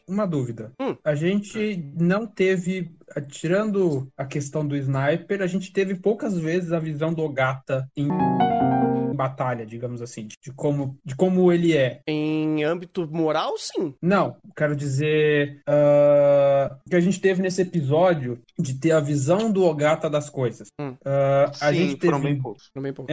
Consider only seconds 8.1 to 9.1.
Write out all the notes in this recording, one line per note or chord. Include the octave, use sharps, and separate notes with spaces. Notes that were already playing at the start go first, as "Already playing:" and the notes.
Already playing: D#3 F#3 A5
C3 G#5
A#3 F#5
F5
C3 F#5
G5
A#3